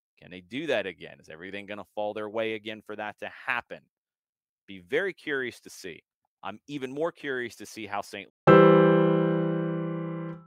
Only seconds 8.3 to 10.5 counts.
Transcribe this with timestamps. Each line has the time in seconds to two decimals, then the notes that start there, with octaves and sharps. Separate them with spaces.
8.47 E3 G3 C5 E6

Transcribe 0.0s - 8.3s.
Can they do that again? Is everything going to fall their way again for that to happen? Be very curious to see. I'm even more curious to see how St.